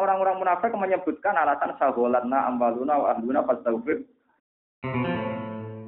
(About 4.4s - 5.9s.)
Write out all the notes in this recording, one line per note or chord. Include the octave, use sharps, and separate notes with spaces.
C3
B2
F3
A2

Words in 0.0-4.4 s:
orang-orang munafik menyebutkan alasan saholatna ambaluna wa ahluna fastaghfir